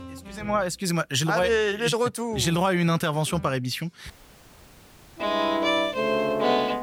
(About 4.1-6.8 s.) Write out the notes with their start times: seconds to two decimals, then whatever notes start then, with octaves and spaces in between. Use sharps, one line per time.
5.19 G2 G#3 E4
5.64 D5
5.94 D2 C#3 A3 C5
6.40 G#3 B3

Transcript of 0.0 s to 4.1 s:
Excusez-moi, excusez-moi. J'ai le droit. Allez, il est de retour. J'ai le droit à une intervention par émission.